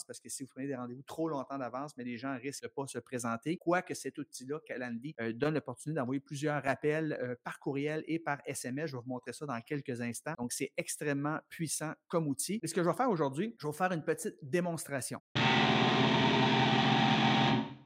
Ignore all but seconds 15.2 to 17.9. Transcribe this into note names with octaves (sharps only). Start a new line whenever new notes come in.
D2 C3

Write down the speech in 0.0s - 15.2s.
parce que si vous prenez des rendez-vous trop longtemps d'avance, mais les gens risquent de pas se présenter. Quoique cet outil-là, Calendly, euh, donne l'opportunité d'envoyer plusieurs rappels euh, par courriel et par SMS. Je vais vous montrer ça dans quelques instants. Donc, c'est extrêmement puissant comme outil. Et ce que je vais faire aujourd'hui, je vais vous faire une petite démonstration.